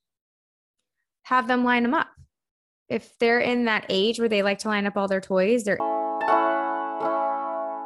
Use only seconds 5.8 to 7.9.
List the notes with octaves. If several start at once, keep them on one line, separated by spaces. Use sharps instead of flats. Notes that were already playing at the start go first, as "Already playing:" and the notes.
Already playing: A3 C#4 E4 A5
A5
A3 C#4 E4 F#5
A3 C#4 E4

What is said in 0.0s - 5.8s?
have them line them up. If they're in that age where they like to line up all their toys, their